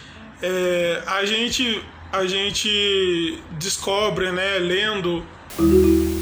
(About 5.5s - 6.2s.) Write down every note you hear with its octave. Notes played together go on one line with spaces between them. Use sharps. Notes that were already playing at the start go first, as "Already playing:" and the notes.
D#2 D#3 G3 E4
F#4
E4